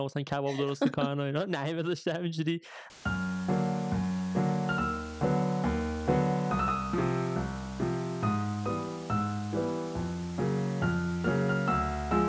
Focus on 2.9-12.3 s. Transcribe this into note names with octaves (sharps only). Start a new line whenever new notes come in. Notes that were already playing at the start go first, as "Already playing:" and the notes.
F#2 F6
D3 F#3 A#3
F#2
D3 F#3 A#3
F6
D#2 E6
D3 F#3 B3
D#2
D3 F#3 B3
C2 D#6
E6
D#6
C3 F3
C2
C3 F3
G#2 D#6
E3 G3 B3 D#6
G#2 E6
E3 G3 B3
F2
C#3 F#3 A#3
F2 F6
C#3 F#3 A#3 F6
F6
D2 E6
F3 G#3 E6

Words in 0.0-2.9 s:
مثلا کباب درست می‌کنن و اینا نه داشته همینجوری.